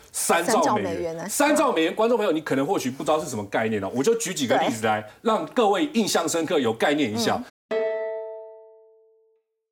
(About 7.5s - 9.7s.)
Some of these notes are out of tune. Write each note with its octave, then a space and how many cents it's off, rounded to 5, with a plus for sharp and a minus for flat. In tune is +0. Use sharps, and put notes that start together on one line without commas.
A4 +15 E5 -10